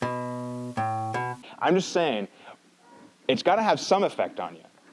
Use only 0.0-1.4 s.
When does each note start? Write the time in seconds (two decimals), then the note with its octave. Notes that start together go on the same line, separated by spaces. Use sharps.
0.02 B2
0.77 A2
1.14 B2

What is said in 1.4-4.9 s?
I'm just saying it's got to have some effect on you.